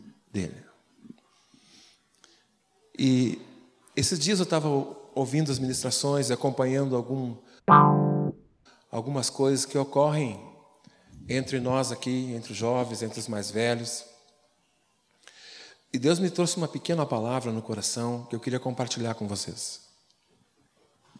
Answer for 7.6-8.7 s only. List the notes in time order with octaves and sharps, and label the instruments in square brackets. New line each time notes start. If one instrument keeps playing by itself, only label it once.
[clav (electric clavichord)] D3 F3 G3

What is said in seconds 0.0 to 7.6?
dele. E esses dias eu estava ouvindo as ministrações e acompanhando algum,